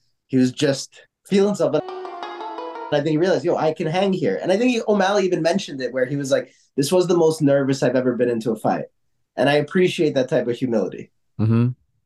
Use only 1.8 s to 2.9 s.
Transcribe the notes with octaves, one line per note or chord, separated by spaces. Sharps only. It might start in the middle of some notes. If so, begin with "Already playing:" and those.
Already playing: F#4
G4
F4 G4
G#4
E4 A4
B4
A#4